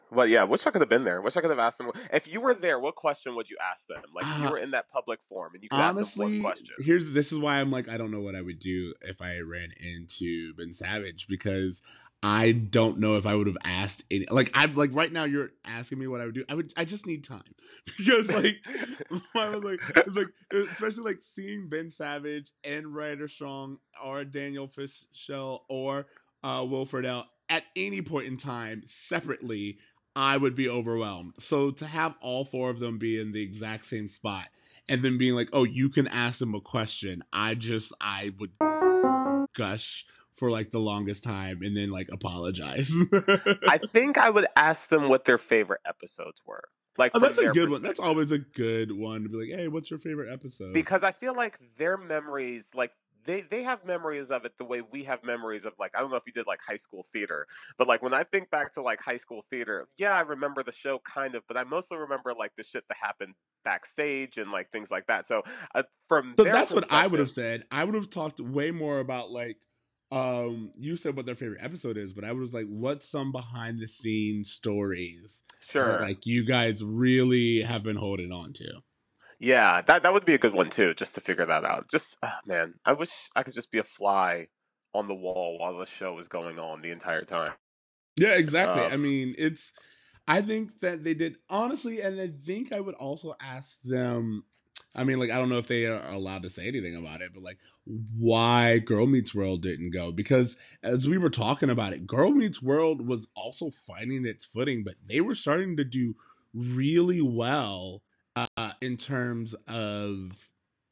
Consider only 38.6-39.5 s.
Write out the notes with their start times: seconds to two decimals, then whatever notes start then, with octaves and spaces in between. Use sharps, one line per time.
38.61 D#4
38.82 F#4
39.04 C4
39.26 C#4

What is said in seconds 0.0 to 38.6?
But yeah, wish I could have been there. Wish I could have asked them. If you were there, what question would you ask them? Like if you Uh, were in that public forum and you could ask honestly them one question. here's this is why i'm like i don't know what i would do if i ran into ben savage because i don't know if i would have asked any like i'm like right now you're asking me what i would do. I would i just need time. Because like I was like, it's like, especially like seeing Ben Savage and Ryder Strong or Danielle Fishel or uh, Will Friedle at any point in time separately, I would be overwhelmed. So to have all four of them be in the exact same spot and then being like, oh, you can ask them a question, I just, I would